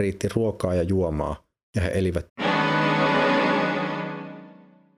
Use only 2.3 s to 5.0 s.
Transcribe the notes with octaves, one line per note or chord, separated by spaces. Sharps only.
D#3 F#3 G#3 B3 C#4 D4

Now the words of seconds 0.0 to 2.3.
riitti ruokaa ja juomaa, ja he elivät